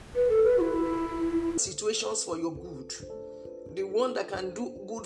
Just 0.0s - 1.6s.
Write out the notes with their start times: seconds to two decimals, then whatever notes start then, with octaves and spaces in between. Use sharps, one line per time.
0.15 B4
0.29 A4
0.44 B4
0.58 F#4
0.61 E4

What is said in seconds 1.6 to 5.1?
situations for your good. The one that can do good